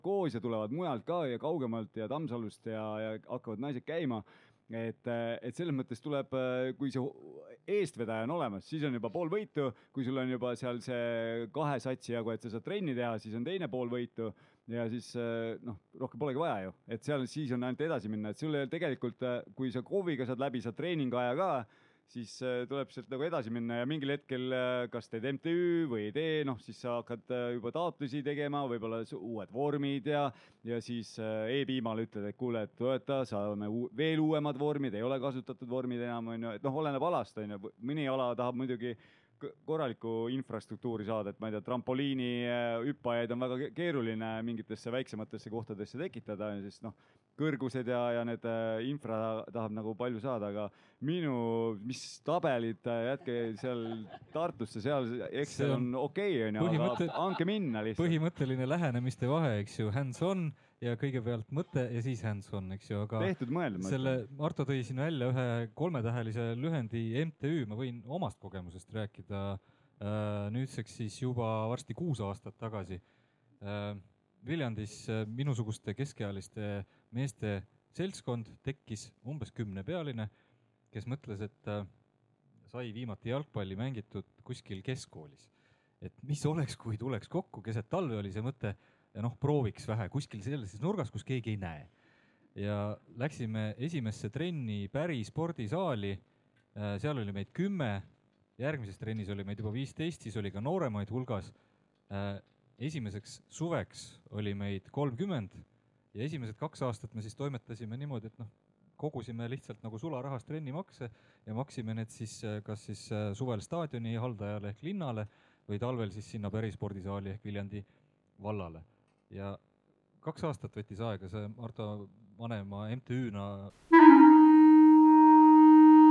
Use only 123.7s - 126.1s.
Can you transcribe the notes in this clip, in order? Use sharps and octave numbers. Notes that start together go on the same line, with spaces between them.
E4
D#4
C#4
D#4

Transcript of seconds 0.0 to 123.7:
koos ja tulevad mujalt ka ja kaugemalt ja Tammsalust ja, ja hakkavad naised käima et, et selles mõttes tuleb, kui see eestvedaja on olemas, siis on juba pool võitu. kui sul on juba seal see kahe satsi jagu, et sa saad trenni teha, siis on teine pool võitu. Ja siis noh, rohkem polegi vaja ju, et seal siis on ainult edasi minna, et sul tegelikult, kui sa KOV-iga saad läbi, saad treeningaja ka siis äh, tuleb sealt nagu edasi minna ja mingil hetkel äh, kas teed MTÜ või ei tee, noh siis sa hakkad äh, juba taotlusi tegema, võib-olla uued vormid ja, ja siis e-piimale ütled, et kuule, et toeta, saame veel uuemad vormid, ei ole kasutatud vormid enam, on ju, et noh, oleneb alast, on ju, mõni ala tahab muidugi korralikku infrastruktuuri saada, et ma ei tea, trampoliinihüppajaid on väga keeruline mingitesse väiksematesse kohtadesse tekitada, sest noh, kõrgused ja, ja need äh, infra tahab nagu palju saada, aga minu, mis tabelid, äh, jätke seal Tartusse, seal Excel on, on okei okay,, onju, aga andke minna lihtsalt. põhimõtteline lähenemiste vahe, eks ju, hands-on ja kõigepealt mõte ja siis hands-on, eks ju, aga. tehtud mõeldud. selle, Arto tõi siin välja ühe kolmetähelise lühendi MTÜ, ma võin omast kogemusest rääkida. Äh, nüüdseks siis juba varsti kuus aastat tagasi Viljandis minusuguste keskealiste meeste seltskond tekkis umbes kümnepealine, kes mõtles, et äh, sai viimati jalgpalli mängitud kuskil keskkoolis. et mis oleks, kui tuleks kokku, keset talve oli see mõte ja noh, prooviks vähe kuskil sellises nurgas, kus keegi ei näe. ja läksime esimesse trenni Päri spordisaali. Äh, seal oli meid kümme, järgmises trennis oli meid juba viisteist, siis oli ka nooremaid hulgas. Äh, esimeseks suveks oli meid kolmkümmend ja esimesed kaks aastat me siis toimetasime niimoodi, et noh, kogusime lihtsalt nagu sularahas trennimakse ja maksime need siis kas siis suvel staadioni haldajale ehk linnale või talvel siis sinna pärispordisaali ehk Viljandi vallale. Ja kaks aastat võttis aega, see Arto Vanema MTÜ-na,